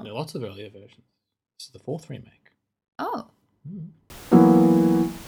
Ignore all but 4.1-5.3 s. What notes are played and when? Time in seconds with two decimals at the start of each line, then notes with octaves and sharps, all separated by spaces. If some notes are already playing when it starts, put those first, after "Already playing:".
4.31 E3 F#3 A#3 B3 E4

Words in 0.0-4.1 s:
there are lots of earlier versions. This is the fourth remake. Oh, Mm.